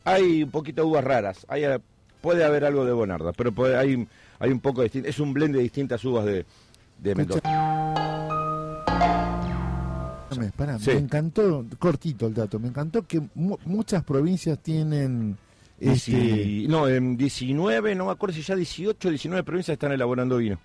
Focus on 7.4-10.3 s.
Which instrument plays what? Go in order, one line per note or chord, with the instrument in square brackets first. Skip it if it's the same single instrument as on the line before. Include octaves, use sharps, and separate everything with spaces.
[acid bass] D#3 [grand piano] G5
[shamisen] G#4
[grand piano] D#6
[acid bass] A#1 [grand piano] F3 [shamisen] C#4
[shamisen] D3 G#3 F5
[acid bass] C2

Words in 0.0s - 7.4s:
Hay un poquito de uvas raras. Hay, eh, puede haber algo de Bonarda, pero puede- hay, hay un poco de Es un blend de distintas uvas de, de Mendoza.